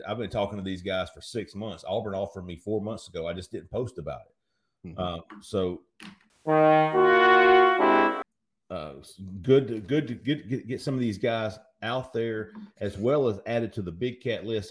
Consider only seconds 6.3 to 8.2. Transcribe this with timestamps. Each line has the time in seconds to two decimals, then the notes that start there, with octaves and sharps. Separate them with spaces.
6.48 D#3
6.94 A#3 F4 F#4
7.80 G#3 C4 D4 E4 G4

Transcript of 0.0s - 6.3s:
I've been talking to these guys for six months. Auburn offered me four months ago. I just didn't post about it. Mhm. Uh, so